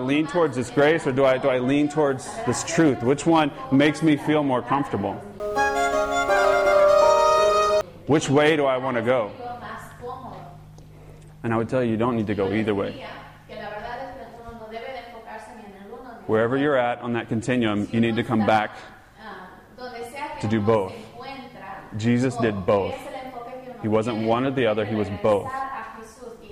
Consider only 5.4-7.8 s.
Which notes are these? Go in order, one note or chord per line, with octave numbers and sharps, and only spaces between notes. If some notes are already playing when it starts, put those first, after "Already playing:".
Already playing: G#3
C#4 G#5
F5
C#4 D#5
F5
G3 G5
F5
D#5
F5
G3 F5
D#5
C#5
D#5
A#4
G#3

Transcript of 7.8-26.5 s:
Which way do I want to go? algo más cómodo. And I would tell you, you don't need to go either way. Wherever you're at on that continuum, you need to come back. To do both. Jesus did both. He wasn't one or the other, he was both.